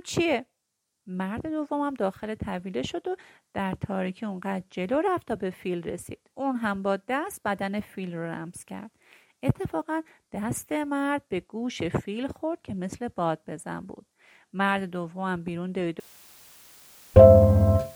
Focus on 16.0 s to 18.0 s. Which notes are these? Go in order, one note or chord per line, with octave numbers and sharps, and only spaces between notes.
E2 G2 G#3 C5 E5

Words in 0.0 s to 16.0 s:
چیه. مرد دومم داخل طویله شد و در تاریکی اونقدر جلو رفت تا به فیل رسید. اون هم با دست بدن فیل رو رمز کرد. اتفاقا دست مرد به گوش فیل خورد که مثل باد بزن بود. مرد دوم بیرون دوید